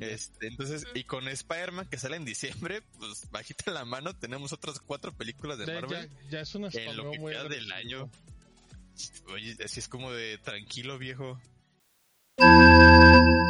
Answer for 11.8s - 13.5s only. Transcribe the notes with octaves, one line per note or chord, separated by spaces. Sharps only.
E2 F3 E4 A5 G6 G#6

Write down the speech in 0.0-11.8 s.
Este, entonces, y con Spider-Man que sale en diciembre, pues bajita la mano, tenemos otras cuatro películas de Ya, Marvel ya, ya es una en lo que queda del año. Oye, así es como de tranquilo, viejo.